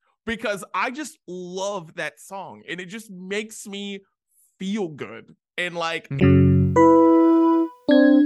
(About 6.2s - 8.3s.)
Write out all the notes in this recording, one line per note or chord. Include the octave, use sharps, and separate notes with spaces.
F#2 C#3 F#3
E4 B4 B5
C4 D4 G#6